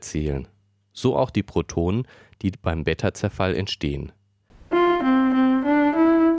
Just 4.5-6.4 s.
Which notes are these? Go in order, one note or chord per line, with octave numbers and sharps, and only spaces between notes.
F4
C4
C4
D4
E4